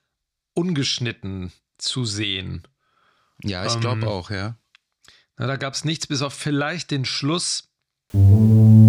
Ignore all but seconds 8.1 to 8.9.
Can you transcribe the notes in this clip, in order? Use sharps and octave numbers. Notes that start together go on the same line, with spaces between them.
G2
A2
A2